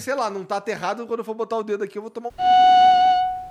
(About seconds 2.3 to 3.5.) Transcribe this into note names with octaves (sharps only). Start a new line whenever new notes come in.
F#5